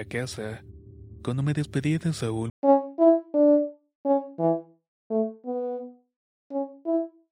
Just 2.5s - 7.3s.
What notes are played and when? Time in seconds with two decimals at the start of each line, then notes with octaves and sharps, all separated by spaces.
2.64 C#4
2.99 E4
3.34 D4
4.05 C#4
4.39 E3
5.10 A3
5.45 B3
6.51 C#4
6.86 E4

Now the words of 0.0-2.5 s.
casa. Cuando me despedí de Saúl